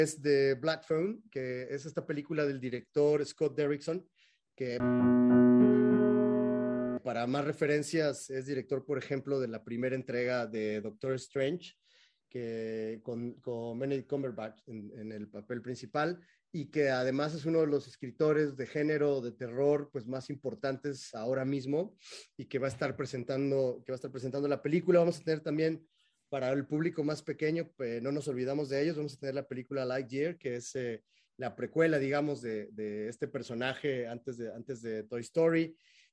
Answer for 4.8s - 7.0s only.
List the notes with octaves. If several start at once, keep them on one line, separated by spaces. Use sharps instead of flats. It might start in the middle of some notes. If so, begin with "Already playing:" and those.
Already playing: B2
B2
B2
G#3
G#3